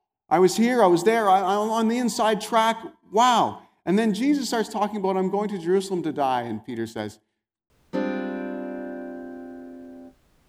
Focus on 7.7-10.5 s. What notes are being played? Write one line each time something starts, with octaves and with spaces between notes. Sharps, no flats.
G3 G#3 C4 D4 F4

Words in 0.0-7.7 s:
I was here, I was there, I'm on the inside track. Wow. And then Jesus starts talking about, I'm going to Jerusalem to die. And Peter says,